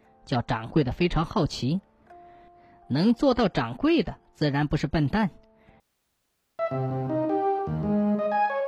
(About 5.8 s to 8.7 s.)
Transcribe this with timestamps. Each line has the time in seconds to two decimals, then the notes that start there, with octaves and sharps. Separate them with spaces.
6.59 E5
6.71 C3
6.91 C3
7.10 D#4
7.29 G4
7.67 D#2
7.83 G#3
8.19 D#5
8.32 G#5
8.50 C#5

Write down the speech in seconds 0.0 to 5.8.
叫掌柜的非常好奇。能做到掌柜的，自然不是笨蛋。